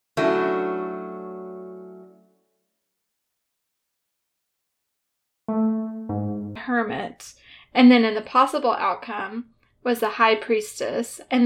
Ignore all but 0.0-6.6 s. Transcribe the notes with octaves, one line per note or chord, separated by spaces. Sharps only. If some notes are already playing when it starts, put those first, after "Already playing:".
F#3 A3 C#4 D4 E4 F#4
A3
G#2